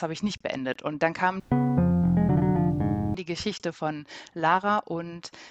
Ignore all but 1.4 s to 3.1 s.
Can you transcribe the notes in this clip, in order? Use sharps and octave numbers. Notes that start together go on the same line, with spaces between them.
C#3 B3
F2 F3
F1
G#3
D3 F#3
F3
F#3
F1 F3
G#2